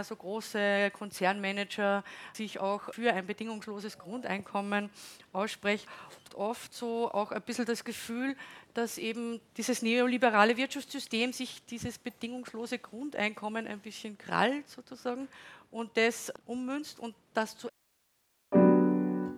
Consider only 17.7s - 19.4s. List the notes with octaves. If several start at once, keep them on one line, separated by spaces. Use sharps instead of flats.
D3 F#3 B3 F#4 G4 D5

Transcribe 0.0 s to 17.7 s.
so große Konzernmanager sich auch für ein bedingungsloses Grundeinkommen aussprechen, oft so auch ein bisschen das Gefühl, dass eben dieses neoliberale Wirtschaftssystem sich dieses bedingungslose Grundeinkommen ein bisschen krallt sozusagen und das ummünzt und das zu